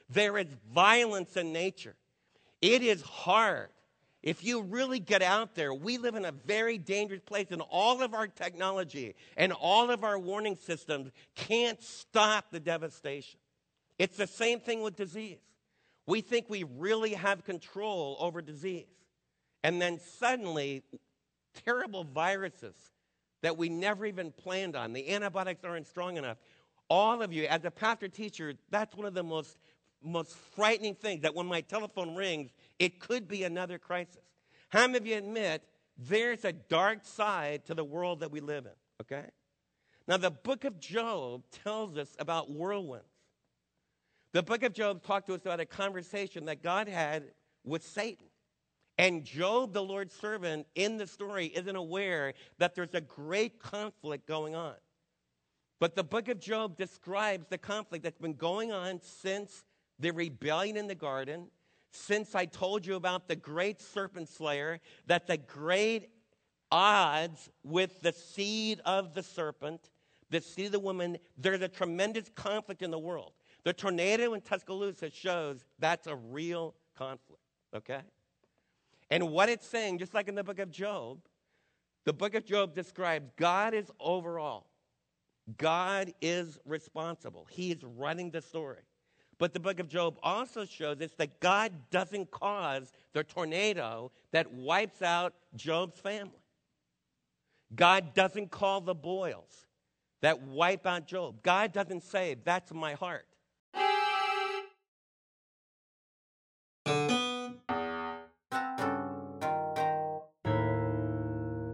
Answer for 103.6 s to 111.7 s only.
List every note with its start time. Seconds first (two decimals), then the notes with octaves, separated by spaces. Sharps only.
103.76 G4 G#4 E6
106.86 D3
107.09 B3
107.69 E2
108.52 C4 B4 E5 F#5 A5 A#5
108.78 G2 C#3 F4 F#4 A4
109.41 D#3 F4
109.76 D#3 C5 A#5
110.45 D#2 A2 E4 A#4 G#6 B6